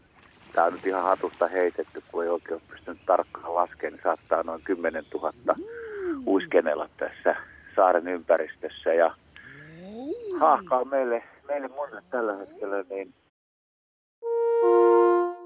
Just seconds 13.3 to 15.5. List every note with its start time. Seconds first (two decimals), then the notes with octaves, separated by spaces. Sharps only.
14.24 A#4
14.63 F4